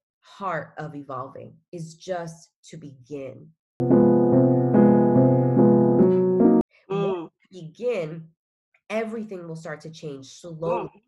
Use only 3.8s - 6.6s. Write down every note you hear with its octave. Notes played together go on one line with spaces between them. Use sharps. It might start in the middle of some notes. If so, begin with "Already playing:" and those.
Already playing: C3 F3 B3
F3 G#3 B3
C3
F3 G#3 B3
C3
F3 G#3 B3
F#3
A#3 D#4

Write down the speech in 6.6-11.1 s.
Mm. begin, everything will start to change slowly.